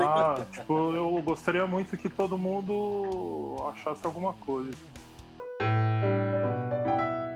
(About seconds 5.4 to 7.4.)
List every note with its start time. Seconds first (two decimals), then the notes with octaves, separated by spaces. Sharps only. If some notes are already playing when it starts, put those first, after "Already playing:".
Already playing: B4
5.60 A2
6.02 G3 D4
6.33 D5
6.43 B2 B4
6.71 D5
6.85 B3 E4 G5
6.98 E5